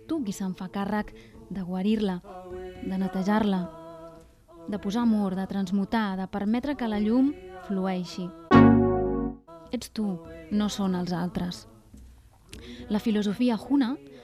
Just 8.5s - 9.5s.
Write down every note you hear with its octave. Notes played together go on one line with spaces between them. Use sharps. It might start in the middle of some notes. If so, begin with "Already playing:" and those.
G#1 A#3 C#4 F#4